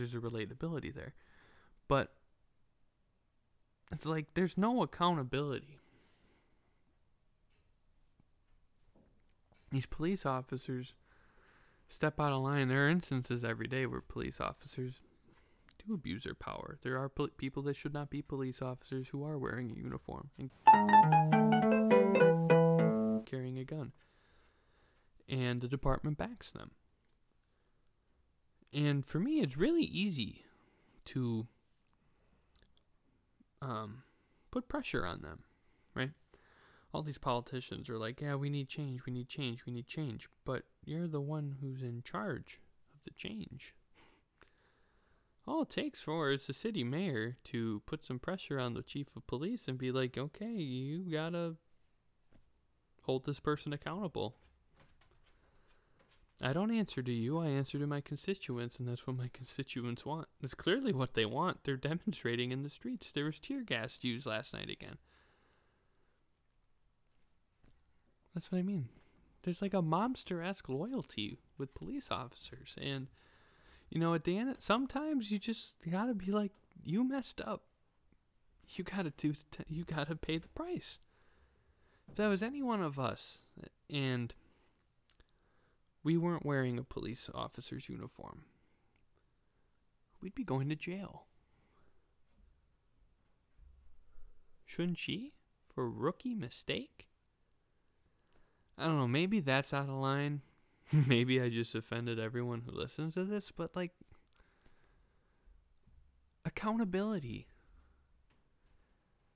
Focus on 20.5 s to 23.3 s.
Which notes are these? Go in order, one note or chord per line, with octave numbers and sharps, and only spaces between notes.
A5
G#2 A#5
A#5
A5
D#3
G#5
A3 G5
F#5
A3
C5
G3 B4
C5
E3 B4
E3 B4
A2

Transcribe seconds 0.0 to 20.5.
there's a relatability there. But it's like there's no accountability. These police officers step out of line. There are instances every day where police officers do abuse their power. There are pol- people that should not be police officers who are wearing a uniform and